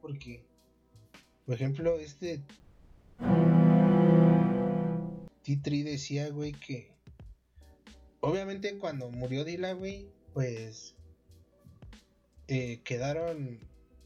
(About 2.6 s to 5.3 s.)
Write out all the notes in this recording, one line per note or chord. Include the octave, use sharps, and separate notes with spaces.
C3 E3 F3 G3 B3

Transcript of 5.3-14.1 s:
T3 decía, güey, que obviamente cuando murió Dila, güey, pues eh, quedaron